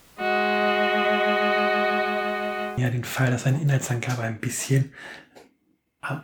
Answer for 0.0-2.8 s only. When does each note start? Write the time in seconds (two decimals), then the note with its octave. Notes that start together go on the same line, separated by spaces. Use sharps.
0.20 G#3 F#4 D#5